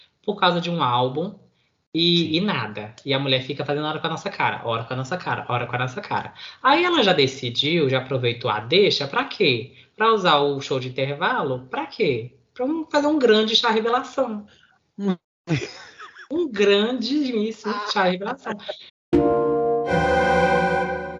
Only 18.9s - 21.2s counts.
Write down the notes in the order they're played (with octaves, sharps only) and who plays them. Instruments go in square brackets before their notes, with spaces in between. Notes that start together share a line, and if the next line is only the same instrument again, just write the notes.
[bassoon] A#3 [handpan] D4 F4
[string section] D#2 F3 C5 [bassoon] F#3 [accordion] B4 G5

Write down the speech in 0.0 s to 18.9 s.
por causa de um álbum e, e nada. E a mulher fica fazendo hora com a nossa cara, hora com a nossa cara, hora com a nossa cara. Aí ela já decidiu, já aproveitou a deixa, pra quê? Pra usar o show de intervalo? Pra quê? Pra um- fazer um grande chá revelação. Hum. Um grandíssimo chá revelação.